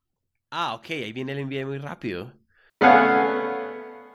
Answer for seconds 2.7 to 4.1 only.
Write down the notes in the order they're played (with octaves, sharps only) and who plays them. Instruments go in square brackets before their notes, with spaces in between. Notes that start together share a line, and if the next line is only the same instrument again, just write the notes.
[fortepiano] A3 B3 C#4 F5 F#5 G#5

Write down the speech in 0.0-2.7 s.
Ah, ok, ahí viene el MBA muy rápido.